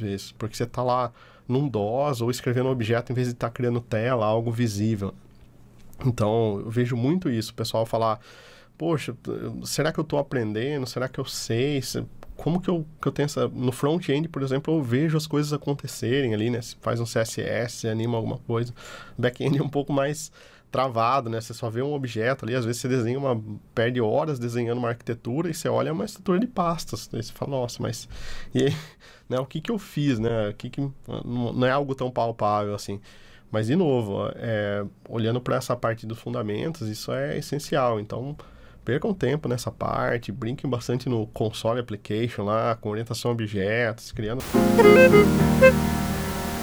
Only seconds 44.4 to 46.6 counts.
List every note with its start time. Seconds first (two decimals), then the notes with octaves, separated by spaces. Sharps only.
44.54 A#2 F3 G#3 C4 F4
44.78 A#4
44.82 A#2 F3 G#3 C4 F4 G#4
44.96 C5
45.10 D#2 D#3 G3 G#4
45.39 D#2 D#3 G3
45.61 C5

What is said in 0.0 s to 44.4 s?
vezes, porque você está lá num DOS ou escrevendo um objeto em vez de estar tá criando tela, algo visível. Então, eu vejo muito isso, o pessoal falar, poxa, será que eu estou aprendendo? Será que eu sei? Como que eu, que eu tenho essa... No front-end, por exemplo, eu vejo as coisas acontecerem ali, né? Faz um CSS, anima alguma coisa. Back-end é um pouco mais travado, né? Você só vê um objeto ali, às vezes você desenha uma. perde horas desenhando uma arquitetura e você olha uma estrutura de pastas. Aí você fala, nossa, mas. E aí, né, o que que eu fiz, né? O que que, não é algo tão palpável assim. Mas, de novo, é, olhando para essa parte dos fundamentos, isso é essencial. Então, percam tempo nessa parte, brinquem bastante no console application lá, com orientação a objetos, criando